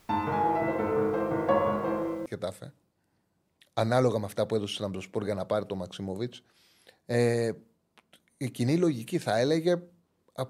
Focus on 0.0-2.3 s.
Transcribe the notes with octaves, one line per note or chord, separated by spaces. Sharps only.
G#2 A5
G#1
G#5
E3
E5
G#1
C5
G#2 A4
G#1
E3 C5
G#1
G#2 C#5
G#1
E3 C5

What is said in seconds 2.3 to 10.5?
Χετάφε, ανάλογα με αυτά που έδωσε στην Αμπροσπόρ για να πάρει το Μαξίμοβιτς, ε, η κοινή λογική θα έλεγε από